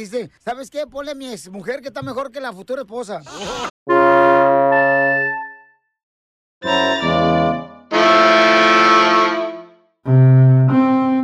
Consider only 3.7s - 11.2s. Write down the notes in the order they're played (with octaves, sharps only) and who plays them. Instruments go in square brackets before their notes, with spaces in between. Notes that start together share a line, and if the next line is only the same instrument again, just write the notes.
[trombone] C#3 [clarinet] F4
[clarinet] A5
[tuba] F#2 [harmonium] F#3 E4 C5 [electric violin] A#5 A6
[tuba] E2 [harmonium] C#3 G#3 [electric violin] D5
[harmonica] F3 A3 E4
[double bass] C3
C4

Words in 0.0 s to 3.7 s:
dice, ¿sabes qué? Ponle a mi ex mujer que está mejor que la futura esposa.